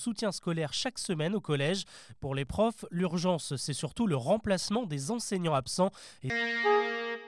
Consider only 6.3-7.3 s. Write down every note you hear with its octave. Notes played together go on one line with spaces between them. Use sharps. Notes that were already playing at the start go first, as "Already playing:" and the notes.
Already playing: A#3
G#4